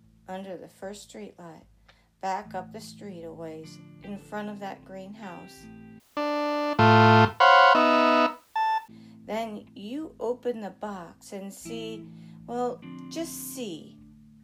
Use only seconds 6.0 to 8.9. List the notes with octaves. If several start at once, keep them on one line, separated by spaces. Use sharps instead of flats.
D4
A2 A3 F4
C5 C#5 F5 F#5 B5
B3 D#4 E5
A5